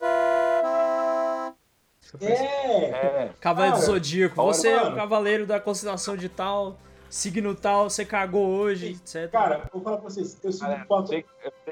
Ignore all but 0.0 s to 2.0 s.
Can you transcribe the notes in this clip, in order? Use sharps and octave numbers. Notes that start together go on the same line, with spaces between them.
F4 B4 E5
C4 E4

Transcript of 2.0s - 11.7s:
É. é. Cavaleiro do Zodíaco. Você é o cavaleiro da constelação de tal, signo tal, você cagou hoje, etc. Cara, vou falar pra vocês. Eu, galera, eu, sei, eu,